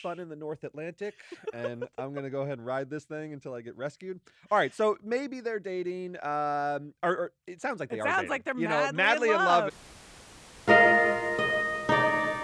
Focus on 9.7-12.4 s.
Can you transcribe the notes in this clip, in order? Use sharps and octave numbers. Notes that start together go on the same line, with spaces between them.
F4 A#4 D#5 F5
D#5
D#4 D5